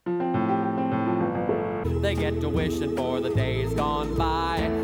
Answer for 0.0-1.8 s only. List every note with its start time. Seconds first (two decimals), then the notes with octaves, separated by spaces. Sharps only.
0.06 F3
0.20 C4
0.34 A2
0.49 G4
0.63 G4
0.78 C4
0.91 A2
1.06 F3
1.20 G1
1.35 G1
1.49 A3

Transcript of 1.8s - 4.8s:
They get to wishing for the days gone by.